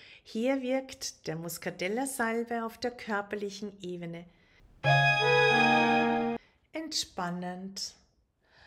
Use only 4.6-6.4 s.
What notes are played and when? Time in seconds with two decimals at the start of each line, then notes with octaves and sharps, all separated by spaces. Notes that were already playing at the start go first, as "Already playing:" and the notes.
4.84 C#3 D#5 F5 G#5 D#6
5.19 A4 B4
5.51 A#3 D#4 G5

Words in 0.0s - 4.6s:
Hier wirkt der Muscatella-Salbe auf der körperlichen Ebene